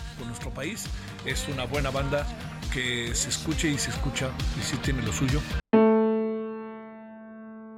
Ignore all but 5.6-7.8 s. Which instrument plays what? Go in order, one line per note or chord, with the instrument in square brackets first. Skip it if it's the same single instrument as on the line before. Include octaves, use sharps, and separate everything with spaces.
[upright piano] A3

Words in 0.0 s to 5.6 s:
por nuestro país. Es una buena banda que se escuche y se escucha y sí tiene lo suyo.